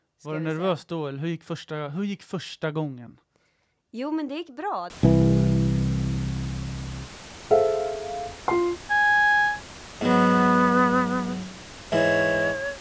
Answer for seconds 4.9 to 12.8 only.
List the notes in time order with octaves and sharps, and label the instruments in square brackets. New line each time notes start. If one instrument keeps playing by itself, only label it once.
[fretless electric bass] C2 E3
[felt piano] G#4 A4 C5 E5 F5
F4 C6
[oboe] G#5
[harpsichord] G#2 F#3 [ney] B3
[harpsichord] G#2 E3 [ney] C#5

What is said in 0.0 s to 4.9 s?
Var du väl säga. nervös då eller hur gick första, hur gick första gången? Jo men det gick bra.